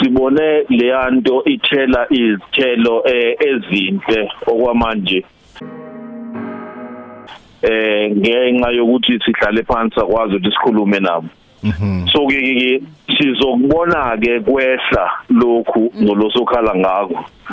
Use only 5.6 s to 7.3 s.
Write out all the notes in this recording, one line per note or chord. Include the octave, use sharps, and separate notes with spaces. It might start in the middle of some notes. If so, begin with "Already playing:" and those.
Already playing: F2 D#3 G#3 B3
A#3
A#1 G#2 F#3 C#4 G#4
B3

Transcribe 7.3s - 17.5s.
eh ngenxa yokuthi sihlale phansi akwazi ukuthi sikhulume nabo. So ke sizokubona ke kwehla lokhu nolosokhala ngako.